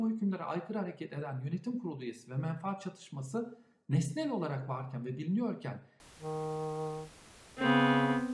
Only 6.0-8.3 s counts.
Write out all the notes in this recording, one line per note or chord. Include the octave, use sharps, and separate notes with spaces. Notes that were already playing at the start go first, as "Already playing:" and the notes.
D#3
C#3 B3 C4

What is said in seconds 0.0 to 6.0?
Bu hükümlere aykırı hareket eden yönetim kurulu üyesi ve menfaat çatışması nesnel olarak varken ve biliniyorken